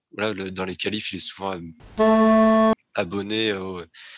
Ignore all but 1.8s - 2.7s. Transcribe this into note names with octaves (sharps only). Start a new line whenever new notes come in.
A3